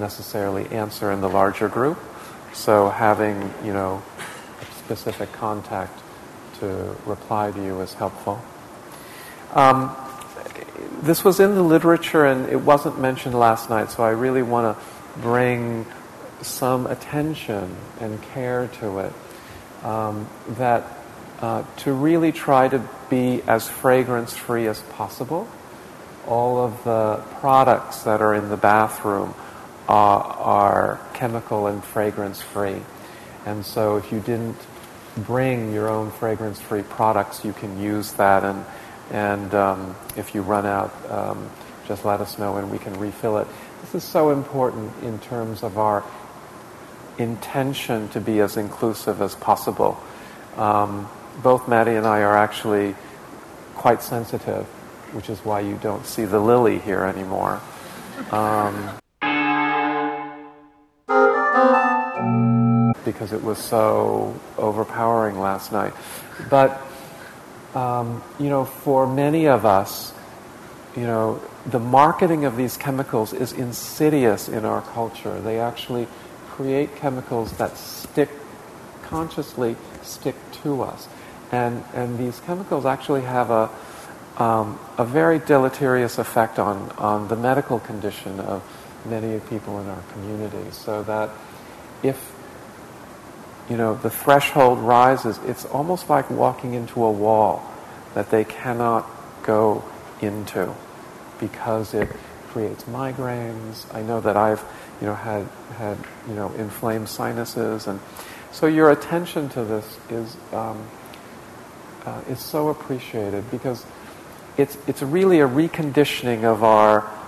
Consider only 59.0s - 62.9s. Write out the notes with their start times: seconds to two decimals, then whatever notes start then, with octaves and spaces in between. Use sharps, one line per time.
59.23 D3 G#4 A4 G#5
61.09 C4 G#4 A#4
61.33 D5
61.53 B3 C4
61.73 A5
62.16 B2 F#3 A#3 A4 G5